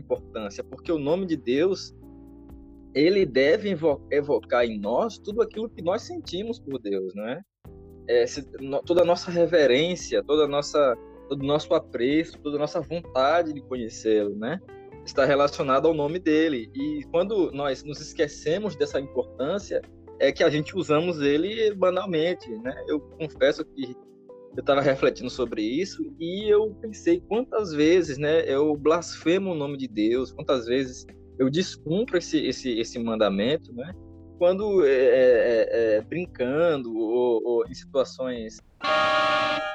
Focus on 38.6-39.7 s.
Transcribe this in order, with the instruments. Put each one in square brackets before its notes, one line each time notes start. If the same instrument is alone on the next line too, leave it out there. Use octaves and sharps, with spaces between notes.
[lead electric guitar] D4 D#4 [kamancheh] D#5 F6 [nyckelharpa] G5 G#5 [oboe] C#6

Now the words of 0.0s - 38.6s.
importância, porque o nome de Deus ele deve evocar em nós tudo aquilo que nós sentimos por Deus, né? É, se, no, toda a nossa reverência, toda a nossa, todo o nosso apreço, toda a nossa vontade de conhecê-lo, né? Está relacionado ao nome dele. E quando nós nos esquecemos dessa importância, é que a gente usamos ele banalmente, né? Eu confesso que eu estava refletindo sobre isso e eu pensei quantas vezes, né? Eu blasfemo o nome de Deus, quantas vezes eu descumpro esse, esse, esse mandamento, né? Quando é, é, é, é brincando ou, ou, em situações